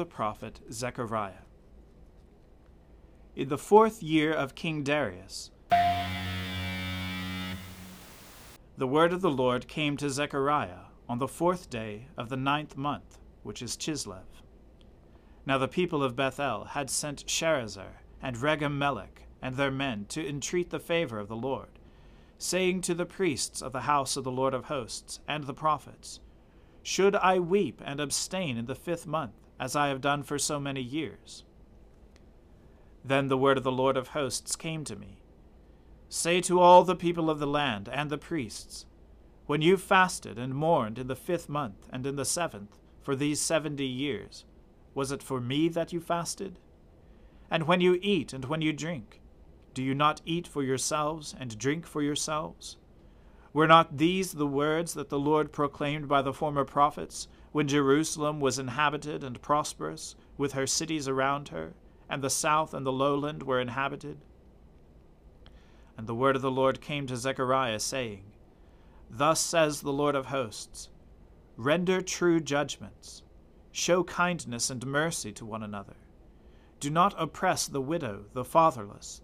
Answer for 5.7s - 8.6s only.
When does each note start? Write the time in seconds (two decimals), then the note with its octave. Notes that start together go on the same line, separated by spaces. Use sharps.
5.72 F#2 F5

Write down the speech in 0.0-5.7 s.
the prophet Zechariah. In the fourth year of King Darius,